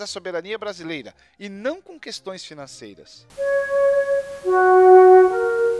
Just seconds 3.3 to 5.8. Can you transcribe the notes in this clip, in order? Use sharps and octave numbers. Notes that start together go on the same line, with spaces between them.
C#5
F#4
A#4